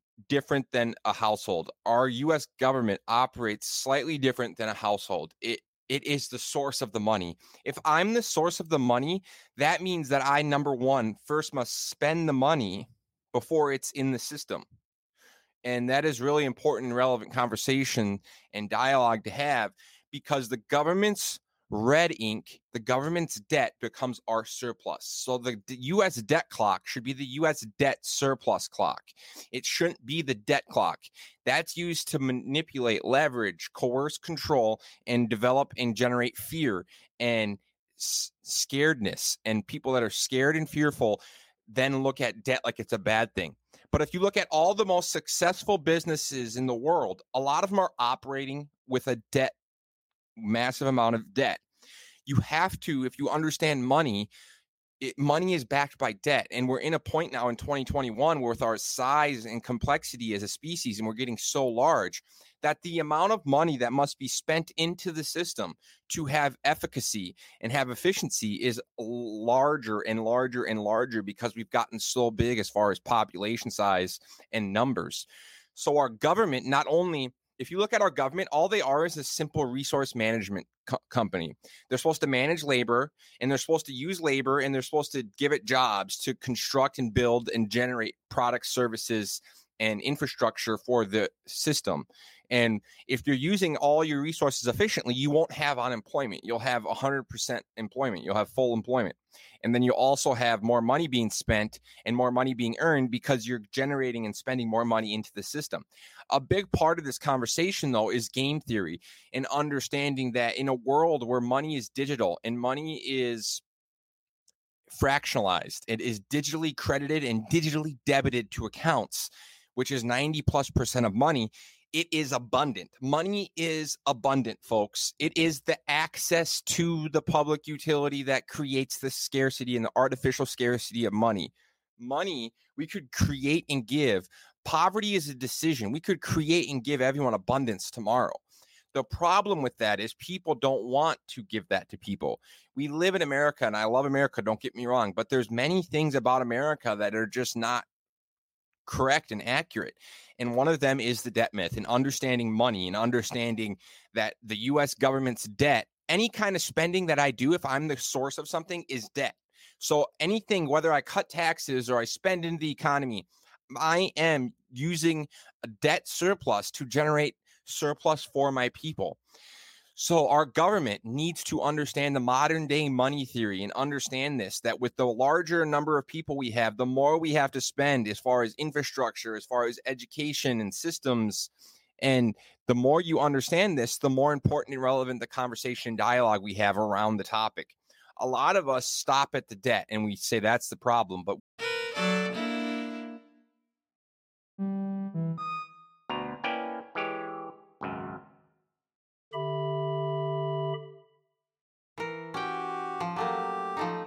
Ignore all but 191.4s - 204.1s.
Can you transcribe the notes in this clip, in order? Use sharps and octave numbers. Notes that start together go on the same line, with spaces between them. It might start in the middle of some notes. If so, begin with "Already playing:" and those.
A#4 B4
F#3 A4 D5
A#3 D4 E4
G3
E3
D#6
D2 B2 A#5
A#3 C#4 E4 B4 D5 G5
E3 G#3 G4 C#5
G#1 C#2 F#2
D3 G4 E5 B5
E3 A#4
C#4 F#4 G4 G5
F3
F#3 A3 A#3 G4
F3 A3 D#4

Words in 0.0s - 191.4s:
different than a household, our US government operates slightly different than a household. It it is the source of the money. If I'm the source of the money, that means that I number 1 first must spend the money before it's in the system. And that is really important, and relevant conversation and dialogue to have because the government's red ink, the government's debt becomes our surplus. So the, US debt clock should be the US debt surplus clock. It shouldn't be the debt clock. That's used to manipulate, leverage, coerce, control, and develop and generate fear and s- scaredness. And people that are scared and fearful then look at debt like it's a bad thing. But if you look at all the most successful businesses in the world, a lot of them are operating with a debt, massive amount of debt. You have to, if you understand money, it, money is backed by debt. And we're in a point now in 2021 with our size and complexity as a species, and we're getting so large that the amount of money that must be spent into the system to have efficacy and have efficiency is larger and larger and larger because we've gotten so big as far as population size and numbers. So our government not only if you look at our government, all they are is a simple resource management co- company. They're supposed to manage labor and they're supposed to use labor and they're supposed to give it jobs to construct and build and generate products, services, and infrastructure for the system. And if you're using all your resources efficiently, you won't have unemployment. You'll have 100% employment. You'll have full employment. And then you also have more money being spent and more money being earned because you're generating and spending more money into the system. A big part of this conversation, though, is game theory and understanding that in a world where money is digital and money is fractionalized, it is digitally credited and digitally debited to accounts which is 90 plus percent of money, it is abundant. Money is abundant, folks. It is the access to the public utility that creates the scarcity and the artificial scarcity of money. Money we could create and give. Poverty is a decision. We could create and give everyone abundance tomorrow. The problem with that is people don't want to give that to people. We live in America and I love America, don't get me wrong, but there's many things about America that are just not correct and accurate. And one of them is the debt myth and understanding money and understanding that the US government's debt, any kind of spending that I do, if I'm the source of something, is debt. So anything, whether I cut taxes or I spend in the economy, I am using a debt surplus to generate surplus for my people. So our government needs to understand the modern day money theory and understand this that with the larger number of people we have, the more we have to spend as far as infrastructure, as far as education and systems. And the more you understand this, the more important and relevant the conversation dialogue we have around the topic. A lot of us stop at the debt and we say that's the problem, but